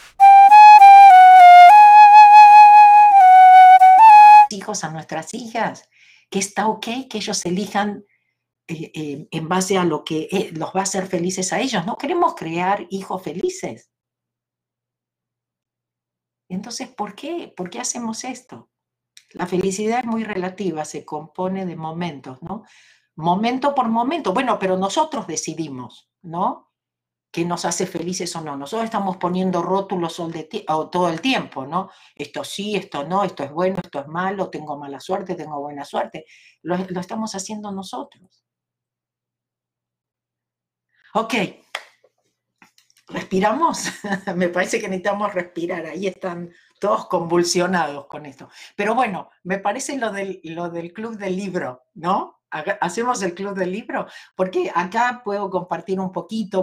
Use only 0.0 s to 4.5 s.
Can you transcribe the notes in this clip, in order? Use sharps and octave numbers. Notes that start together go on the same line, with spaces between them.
G5
G#5
G5
F#5
F5
G#5
G5
F#5
F#5
A5
G#5